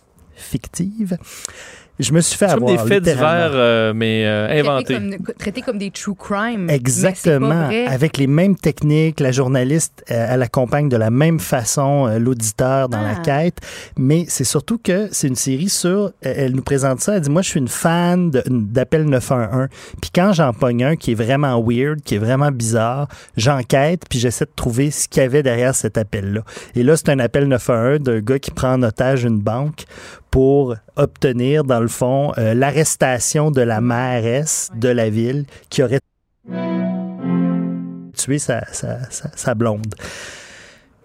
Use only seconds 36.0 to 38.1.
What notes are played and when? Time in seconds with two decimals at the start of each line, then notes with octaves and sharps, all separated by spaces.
36.47 B2 F#3 B3 E4
37.20 C3 F3 A3 C4